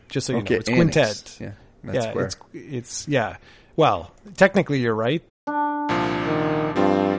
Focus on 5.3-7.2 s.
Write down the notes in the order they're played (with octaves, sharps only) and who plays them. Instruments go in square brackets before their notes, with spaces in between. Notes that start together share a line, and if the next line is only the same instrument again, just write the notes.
[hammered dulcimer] D4
[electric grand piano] C2 A#2 F3
[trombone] D#3
[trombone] G2 [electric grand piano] F3 C4 F4